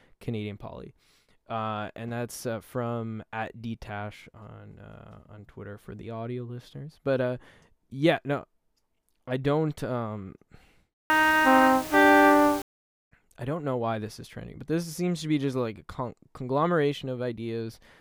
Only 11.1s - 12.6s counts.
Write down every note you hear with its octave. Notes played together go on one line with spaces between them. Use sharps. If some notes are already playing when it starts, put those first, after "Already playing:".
Already playing: D#4
C4
D4 G4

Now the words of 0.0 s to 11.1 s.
canadian poly uh, and that's uh, from at dtash on uh, on Twitter for the audio listeners. But uh, yeah, no, I don't um,